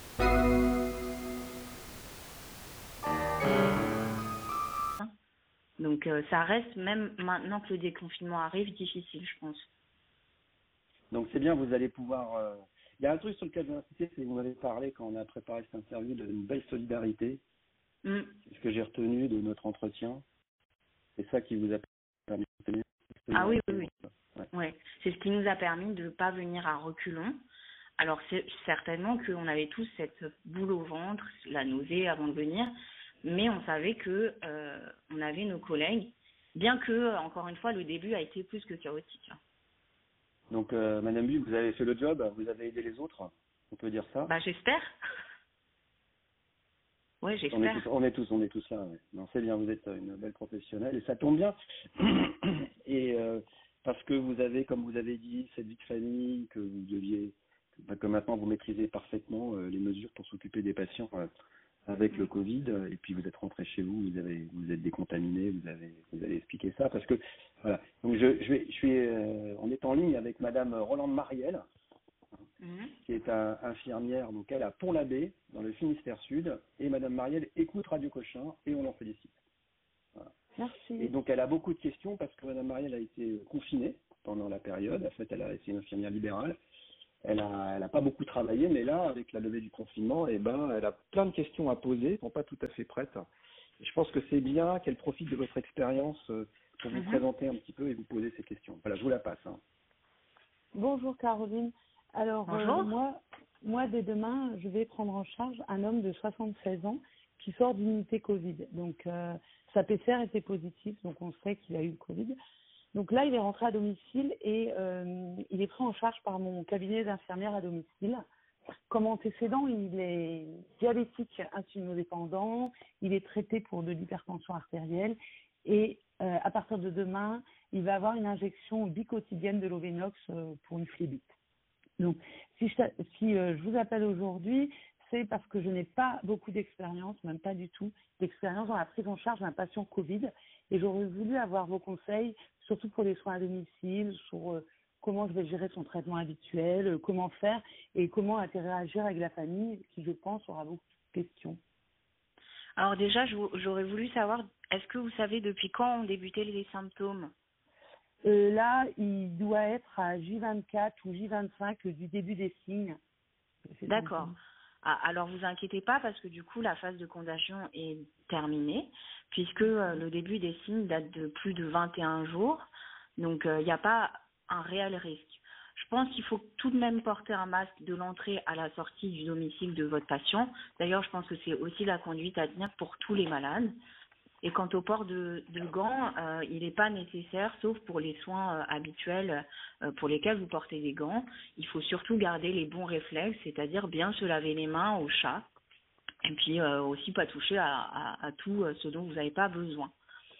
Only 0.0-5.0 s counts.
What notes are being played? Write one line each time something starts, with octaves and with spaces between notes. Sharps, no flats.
G#1 B3 F#4 E5 D#6 C7
D#2 D5 A5 D6
C2 D3 G3 G#4 C#5 C#7
A2
D#6
D6 E6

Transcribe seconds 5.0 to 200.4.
Hein. Donc euh, ça reste même maintenant que le déconfinement arrive difficile, je pense. Donc c'est bien, vous allez pouvoir. Il y a un truc sur lequel je vais insister, c'est que vous m'avez parlé quand on a préparé cette interview d'une belle solidarité. Mm. C'est ce que j'ai retenu de notre entretien. C'est ça qui vous a permis de tenir ah oui, oui, oui. Ouais. C'est ce qui nous a permis de ne pas venir à reculons. Alors c'est certainement qu'on avait tous cette boule au ventre, la nausée avant de venir, mais on savait que euh, on avait nos collègues, bien que encore une fois le début a été plus que chaotique. Donc euh, Madame Bu, vous avez fait le job, vous avez aidé les autres, on peut dire ça? Bah j'espère. Oui, j'espère. On est tous, on est tous, là. Non, c'est bien, vous êtes une belle professionnelle et ça tombe bien. et euh, parce que vous avez, comme vous avez dit, cette vie de famille que vous deviez, que, que maintenant vous maîtrisez parfaitement euh, les mesures pour s'occuper des patients euh, avec le Covid. Et puis vous êtes rentré chez vous, vous avez, vous êtes décontaminé, vous avez, vous allez expliquer ça parce que voilà. Donc je, je vais, je suis, on est en ligne avec Madame Rolande Marielle. Mhm. qui est un, infirmière, donc elle à Pont-l'Abbé, dans le Finistère Sud, et Madame Marielle écoute Radio Cochin, et on l'en félicite. Merci. Et donc elle a beaucoup de questions parce que Madame Marielle a été confinée pendant la période. En fait, elle a été une infirmière libérale. Elle a, elle a pas beaucoup travaillé, mais là, avec la levée du confinement, eh ben, elle a plein de questions à poser, elles sont pas tout à fait prêtes. Et je pense que c'est bien qu'elle profite de votre expérience euh, pour vous mhm. présenter un petit peu et vous poser ces questions. Voilà, je vous la passe. Hein. Bonjour Caroline. Alors, euh, moi, moi, dès demain, je vais prendre en charge un homme de 76 ans qui sort d'unité Covid. Donc, euh, sa PCR était positive, donc on sait qu'il a eu le Covid. Donc là, il est rentré à domicile et euh, il est pris en charge par mon cabinet d'infirmière à domicile. Comme antécédent, il est diabétique insulinodépendant, il est traité pour de l'hypertension artérielle et euh, à partir de demain, il va avoir une injection bicotidienne de l'Ovenox euh, pour une phlébite. Donc, si je, vous appelle aujourd'hui, c'est parce que je n'ai pas beaucoup d'expérience, même pas du tout, d'expérience dans la prise en charge d'un patient Covid. Et j'aurais voulu avoir vos conseils, surtout pour les soins à domicile, sur euh, comment je vais gérer son traitement habituel, euh, comment faire et comment interagir avec la famille, qui, je pense, aura beaucoup de questions. Alors déjà, j'aurais voulu savoir, est-ce que vous savez depuis quand ont débuté les symptômes? Euh, là, il doit être à J24 ou J25 du début des signes. D'accord. Ah, alors vous inquiétez pas parce que du coup la phase de condamnation est terminée puisque euh, le début des signes date de plus de 21 jours. Donc il euh, n'y a pas un réel risque. Je pense qu'il faut tout de même porter un masque de l'entrée à la sortie du domicile de votre patient. D'ailleurs, je pense que c'est aussi la conduite à tenir pour tous les malades. Et quant au port de, de gants, euh, il n'est pas nécessaire, sauf pour les soins euh, habituels euh, pour lesquels vous portez des gants. Il faut surtout garder les bons réflexes, c'est-à-dire bien se laver les mains au chat, et puis aussi pas toucher à, à, à, tout ce dont vous n'avez pas besoin.